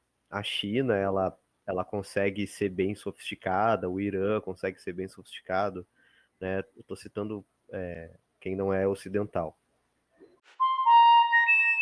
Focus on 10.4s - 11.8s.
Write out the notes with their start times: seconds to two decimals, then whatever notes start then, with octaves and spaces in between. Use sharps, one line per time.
10.60 C6
10.85 A#5
11.32 A#6
11.48 E7